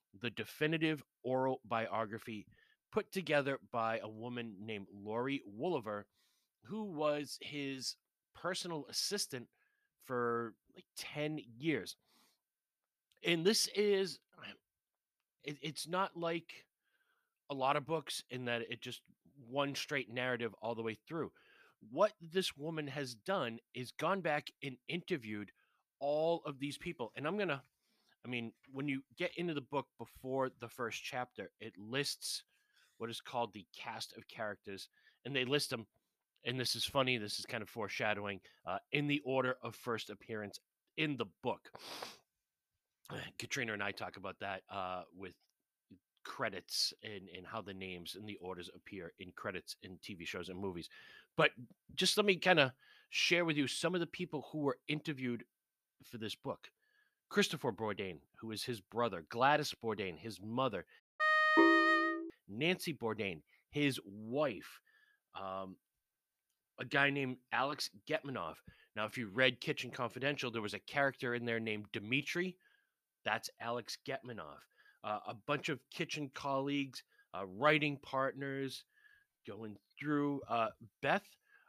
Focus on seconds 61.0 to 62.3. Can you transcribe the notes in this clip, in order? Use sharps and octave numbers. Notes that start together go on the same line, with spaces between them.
D#5
E4 G4